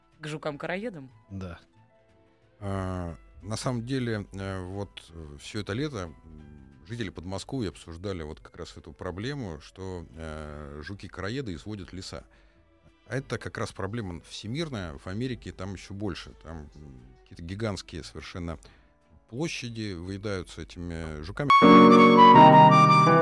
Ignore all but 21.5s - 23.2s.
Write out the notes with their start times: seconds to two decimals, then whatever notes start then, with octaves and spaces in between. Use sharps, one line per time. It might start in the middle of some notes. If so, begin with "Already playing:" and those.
Already playing: C#6
21.62 C#3 F#3 A#3 D4
21.90 D6
21.98 C#6
22.17 B5
22.34 C3 D#3 G3 A#5
22.52 A#5
22.70 D6
22.89 D6
23.06 E3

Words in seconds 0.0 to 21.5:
к жукам-караедам. Да. А, На самом деле, э, вот все это лето жители Подмосковья обсуждали вот как раз эту проблему, что э, жуки-караеды изводят леса. А это как раз проблема всемирная. В Америке там еще больше. Там какие-то гигантские совершенно площади выедаются этими жуками.